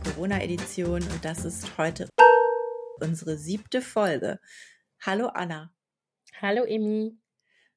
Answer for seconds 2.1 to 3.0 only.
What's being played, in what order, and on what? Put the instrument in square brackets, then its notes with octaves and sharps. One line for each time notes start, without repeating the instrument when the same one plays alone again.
[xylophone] A#4 B4 A5 A#5 G6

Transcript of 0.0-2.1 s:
Corona-Edition. Und das ist heute